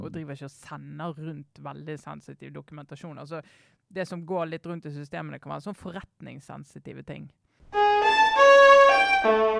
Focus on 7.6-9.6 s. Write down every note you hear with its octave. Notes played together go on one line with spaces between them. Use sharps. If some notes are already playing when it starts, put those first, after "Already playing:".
G#4
A5
C#5
G5
A3